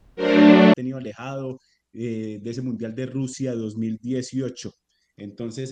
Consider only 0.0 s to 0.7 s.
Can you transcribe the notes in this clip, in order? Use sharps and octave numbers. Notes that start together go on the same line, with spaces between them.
F#3 A3 D4 A#4 C5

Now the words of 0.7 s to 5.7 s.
tenido alejado eh, de ese Mundial de Rusia 2018. Entonces,